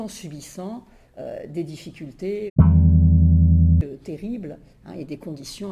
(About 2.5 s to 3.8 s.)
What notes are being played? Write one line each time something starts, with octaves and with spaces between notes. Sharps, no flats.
E2 D#3 G3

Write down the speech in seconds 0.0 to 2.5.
en subissant euh, des difficultés